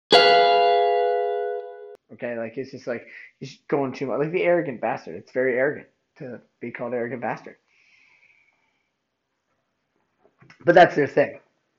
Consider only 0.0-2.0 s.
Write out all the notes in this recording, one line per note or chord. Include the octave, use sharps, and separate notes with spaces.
G#4 B4 F5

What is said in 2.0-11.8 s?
Okay, like it's just like it's going too much. Like the arrogant bastard. It's very arrogant to be called arrogant bastard. But that's their thing.